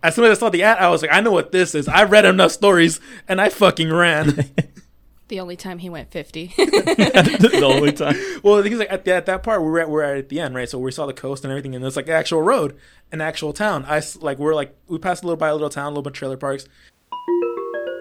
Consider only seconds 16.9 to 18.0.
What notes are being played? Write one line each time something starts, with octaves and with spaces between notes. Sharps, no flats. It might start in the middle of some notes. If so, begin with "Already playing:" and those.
B5
F4
A#4
G4
D5
C5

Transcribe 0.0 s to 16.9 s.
As soon as I saw the at, I was like, I know what this is. I read enough stories, and I fucking ran. The only time he went 50. the only time. well, he's like at, the, at that part, we were at, we we're at the end, right? So we saw the coast and everything, and it's like an actual road, an actual town. I like we're like we passed a little by a little town, a little bit of trailer parks, and